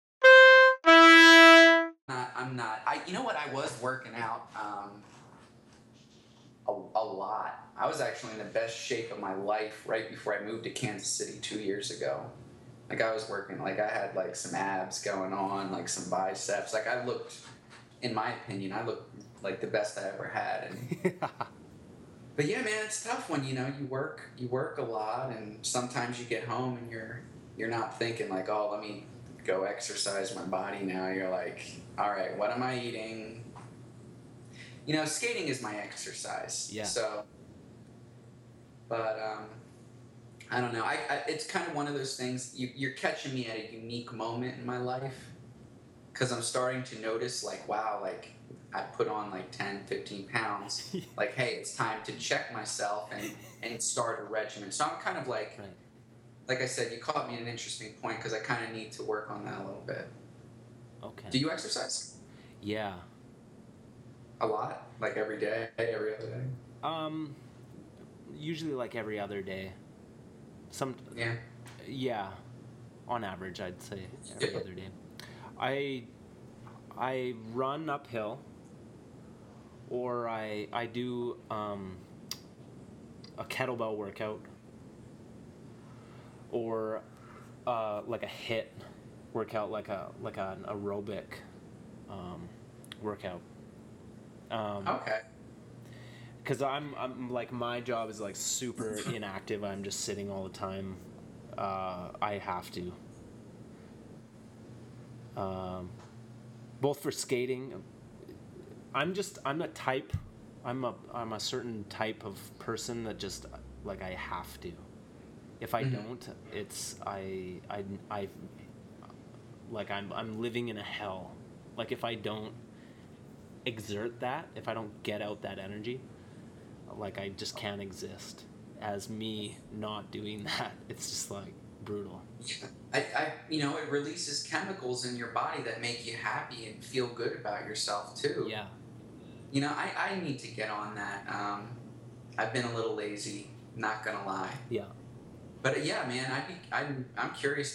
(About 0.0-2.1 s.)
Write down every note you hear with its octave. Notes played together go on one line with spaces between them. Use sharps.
C5
E4